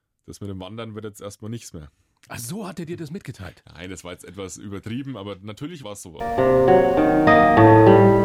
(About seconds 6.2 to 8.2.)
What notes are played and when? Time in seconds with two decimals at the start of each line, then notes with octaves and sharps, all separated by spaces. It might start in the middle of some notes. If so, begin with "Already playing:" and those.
Already playing: A#3 D5
6.38 C3
6.68 F#3
6.97 D#3
7.27 A#3 D#5
7.57 A2
7.86 G3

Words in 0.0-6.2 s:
das mit dem Wandern wird jetzt erstmal nichts mehr. Ach so hat er dir das mitgeteilt. Nein, das war jetzt etwas übertrieben, aber natürlich war es so.